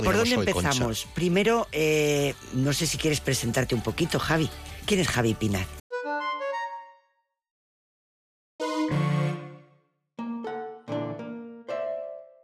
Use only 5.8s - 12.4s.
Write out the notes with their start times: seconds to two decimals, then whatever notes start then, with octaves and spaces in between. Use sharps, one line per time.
5.92 B4
6.05 D4
6.20 C6
6.40 C#5
6.53 A#5
8.60 D#4 B4 C6
8.91 D3 F3 C#6
10.19 A#3
10.44 A4 F#5
10.88 A#2 D3 E3 D4
11.19 A#3
11.69 C5 D5 E5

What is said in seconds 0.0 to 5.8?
dónde, eh, empezamos? Primero, eh, no sé si quieres presentarte un poquito, Javi. ¿Quién es Javi Pinar?